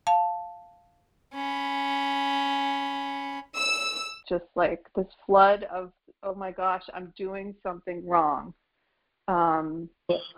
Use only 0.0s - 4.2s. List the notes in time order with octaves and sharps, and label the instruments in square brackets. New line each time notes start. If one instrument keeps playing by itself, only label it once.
[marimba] F5 A5
[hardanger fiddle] C#4 B5
[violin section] E6